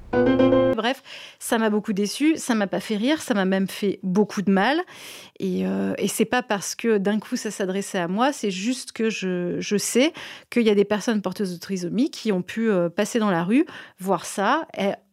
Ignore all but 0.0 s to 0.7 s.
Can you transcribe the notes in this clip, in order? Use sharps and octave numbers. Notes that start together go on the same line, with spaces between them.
A#2 B3 B4
C4 C5
A#2 C4 C5
C4 C5